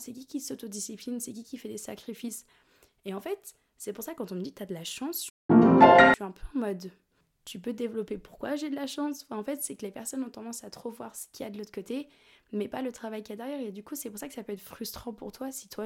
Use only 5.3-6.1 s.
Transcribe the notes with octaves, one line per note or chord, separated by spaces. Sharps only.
F3 A3 A#3
G3 C4
C5 F5 A5
F6 A#6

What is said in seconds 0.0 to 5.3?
C'est qui qui s'autodiscipline? C'est qui qui fait des sacrifices? Et en fait, c'est pour ça quand on me dit t'as de la chance, je